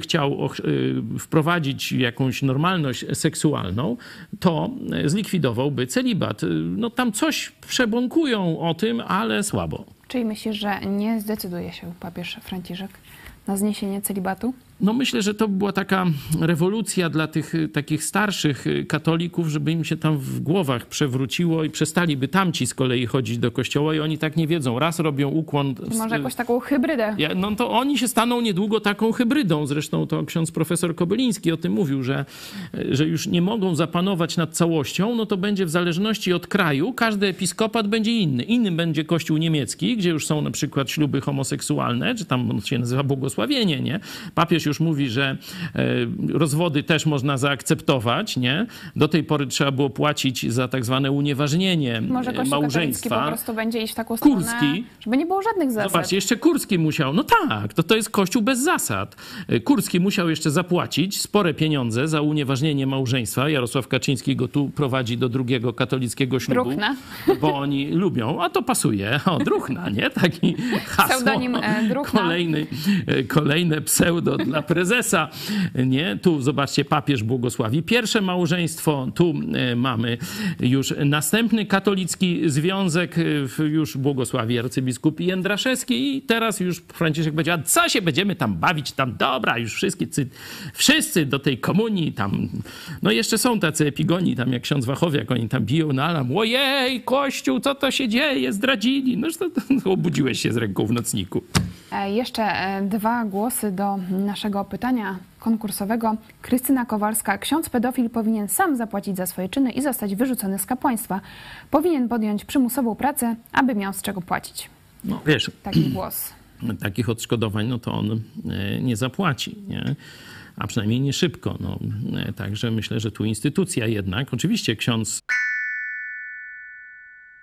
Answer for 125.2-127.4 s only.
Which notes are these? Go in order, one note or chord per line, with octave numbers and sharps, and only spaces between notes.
F#6 A6 B6 C#7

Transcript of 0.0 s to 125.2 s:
chciał y, wprowadzić jakąś normalność seksualną, to y, zlikwidowałby celibat. Y, No tam coś przebąkują o tym, ale słabo. Czyli myślisz, że nie zdecyduje się papież Franciszek na zniesienie celibatu? No myślę, że to była taka rewolucja dla tych y, takich starszych y, katolików, żeby im się tam w głowach przewróciło i przestaliby tamci z kolei chodzić do kościoła i oni tak nie wiedzą. Raz robią ukłon... Może jakąś taką hybrydę. Ja, no to oni się staną niedługo taką hybrydą. Zresztą to ksiądz profesor Kobyliński o tym mówił, że, że już nie mogą zapanować nad całością, no to będzie w zależności od kraju, każdy episkopat będzie inny. Innym będzie kościół niemiecki, gdzie już są na przykład śluby homoseksualne, czy tam się nazywa błogosławienie, nie? Papież już mówi, że e, rozwody też można zaakceptować, nie? Do tej pory trzeba było płacić za tak zwane unieważnienie Może e, katolicki małżeństwa. po prostu będzie iść w taką stronę, Kurski. żeby nie było żadnych zasad. Zobaczcie, jeszcze Kurski musiał, no tak, to, to jest kościół bez zasad. Kurski musiał jeszcze zapłacić spore pieniądze za unieważnienie małżeństwa. Jarosław Kaczyński go tu prowadzi do drugiego katolickiego ślubu. Druchna. Bo oni lubią, a to pasuje. O, Druchna, nie? Taki hasło. Pseudonim, e, Druchna. Kolejny, e, kolejne pseudo dla prezesa, nie? Tu, zobaczcie, papież błogosławi pierwsze małżeństwo. Tu e, mamy już następny katolicki związek, e, już błogosławi arcybiskup Jędraszewski i teraz już Franciszek będzie, a co się będziemy tam bawić, tam dobra, już wszystkie, cy- wszyscy do tej komunii tam, no jeszcze są tacy epigoni, tam jak ksiądz Wachowiak, oni tam biją na alarm, ojej, kościół, co to się dzieje, zdradzili, no to, to obudziłeś się z ręką w nocniku. E, Jeszcze e, dwa głosy do naszego pytania konkursowego. Krystyna Kowalska. Ksiądz pedofil powinien sam zapłacić za swoje czyny i zostać wyrzucony z kapłaństwa. Powinien podjąć przymusową pracę, aby miał z czego płacić. No wiesz, Taki głos. takich odszkodowań, no to on e, nie zapłaci, nie? A przynajmniej nie szybko. No. E, Także myślę, że tu instytucja jednak, oczywiście ksiądz